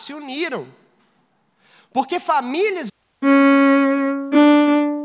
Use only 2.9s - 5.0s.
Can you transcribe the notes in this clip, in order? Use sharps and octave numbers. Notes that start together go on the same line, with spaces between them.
C#4
D4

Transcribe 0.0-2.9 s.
se uniram. Porque famílias